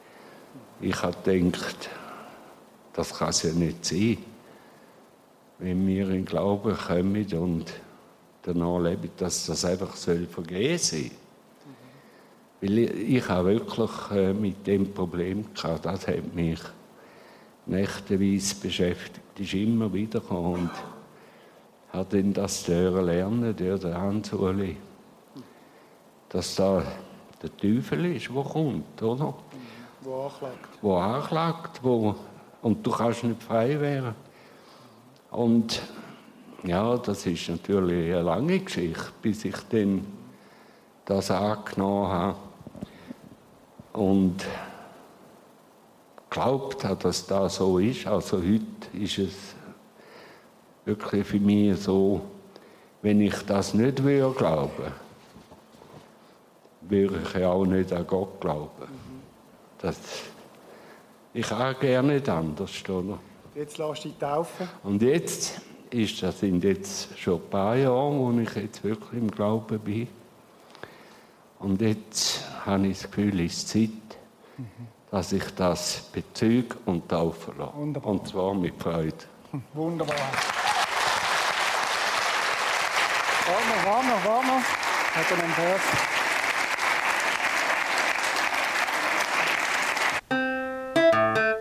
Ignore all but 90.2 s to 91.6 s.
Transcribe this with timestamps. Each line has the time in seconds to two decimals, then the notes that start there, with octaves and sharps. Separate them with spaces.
90.31 C4
90.96 E4
91.12 A2
91.35 A3